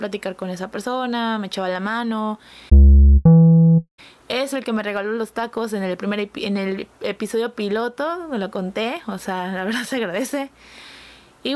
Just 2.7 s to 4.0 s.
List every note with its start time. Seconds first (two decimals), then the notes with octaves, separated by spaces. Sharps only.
2.71 C#2
3.25 E3